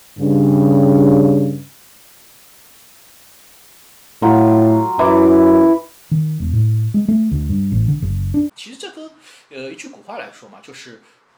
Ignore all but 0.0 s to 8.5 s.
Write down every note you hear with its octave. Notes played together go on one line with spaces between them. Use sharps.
G2 C#3
A2 F#3 F4
F#2 E3 E4 D6
D#3
E1
A2
G#3
A3
D2
G2
A1
D3
F#1
D4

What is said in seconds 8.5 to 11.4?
其实这跟呃一句古话来说嘛，就是